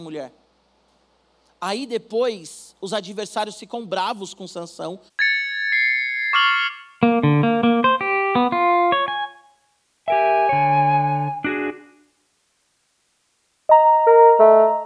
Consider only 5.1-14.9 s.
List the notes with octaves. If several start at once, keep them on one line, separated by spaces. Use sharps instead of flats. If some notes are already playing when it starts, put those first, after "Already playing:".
G#6 A6 C#7
C7
C#6 D6 F6 C7 F#7
A#3
D3
A#3
A#3
C5
G4
B3
F4
C#5
G#5
G4 A#4 E5 G#5
D3 C#5
D4 F#4 G#4
D#5 A#5
A#4
A3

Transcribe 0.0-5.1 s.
mulher. Aí depois os adversários ficam bravos com Sansão,